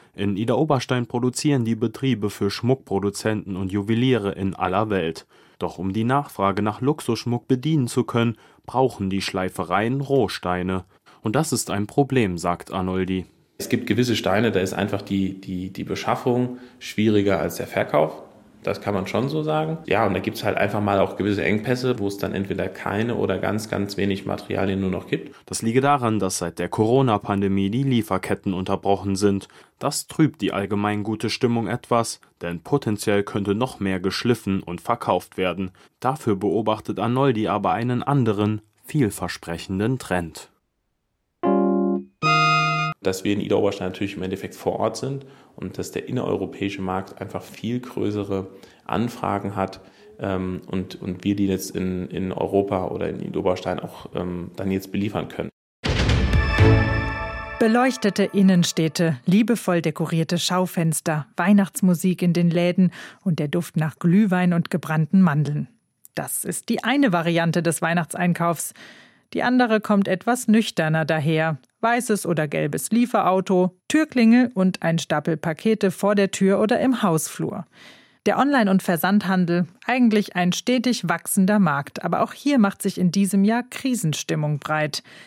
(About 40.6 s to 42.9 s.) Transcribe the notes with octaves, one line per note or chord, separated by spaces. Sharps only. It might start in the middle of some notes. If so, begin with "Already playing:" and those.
G3 C#4 F4
D#3 F5 D#6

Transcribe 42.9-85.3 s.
Dass wir in Ida Oberstein natürlich im Endeffekt vor Ort sind und dass der innereuropäische Markt einfach viel größere Anfragen hat, ähm, und, und wir die jetzt in, in Europa oder in Oberstein auch ähm, dann jetzt beliefern können. Beleuchtete Innenstädte, liebevoll dekorierte Schaufenster, Weihnachtsmusik in den Läden und der Duft nach Glühwein und gebrannten Mandeln. Das ist die eine Variante des Weihnachtseinkaufs. Die andere kommt etwas nüchterner daher. Weißes oder gelbes Lieferauto, Türklingel und ein Stapel Pakete vor der Tür oder im Hausflur. Der Online- und Versandhandel, eigentlich ein stetig wachsender Markt, aber auch hier macht sich in diesem Jahr Krisenstimmung breit.